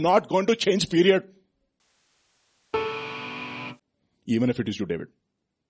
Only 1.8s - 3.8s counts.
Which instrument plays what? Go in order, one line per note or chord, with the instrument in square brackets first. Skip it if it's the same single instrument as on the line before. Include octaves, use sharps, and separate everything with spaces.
[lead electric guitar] B2 D3 [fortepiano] A4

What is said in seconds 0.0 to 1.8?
not going to change period.